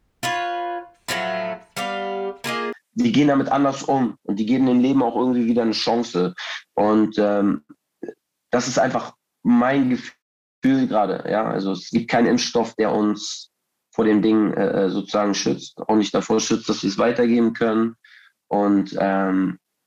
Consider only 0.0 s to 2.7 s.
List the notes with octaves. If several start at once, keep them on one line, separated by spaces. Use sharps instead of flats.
F4 B4 C#5
A2 F3 F#3 A3
G3 B3 G4 F5
A#3 F4 G#4 D#5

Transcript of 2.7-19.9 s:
die gehen damit anders um und die geben dem Leben auch irgendwie wieder eine Chance. Und ähm, das ist einfach mein Gefühl gerade. Ja, also es gibt keinen Impfstoff, der uns vor dem Ding äh, äh, sozusagen schützt, auch nicht davor schützt, dass wir es weitergeben können. Und ähm,